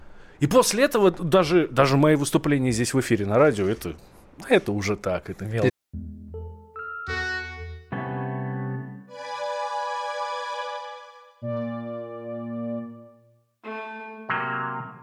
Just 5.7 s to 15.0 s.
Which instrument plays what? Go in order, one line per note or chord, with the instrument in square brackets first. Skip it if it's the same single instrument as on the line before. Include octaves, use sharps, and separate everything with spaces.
[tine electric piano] E2 G#3
A4
E6 F6
[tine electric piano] E2 A4 [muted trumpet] F#4
[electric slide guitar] C3 G3 A3 B3 C#4 E4
[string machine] B4 D5 G#5 B5 D6 G#6
[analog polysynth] A#2 D5
[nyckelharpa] A3
[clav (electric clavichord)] C3 F#3 A#3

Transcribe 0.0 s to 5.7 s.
И после этого даже, даже мои выступления здесь в эфире на радио, это это уже так, это мелочь.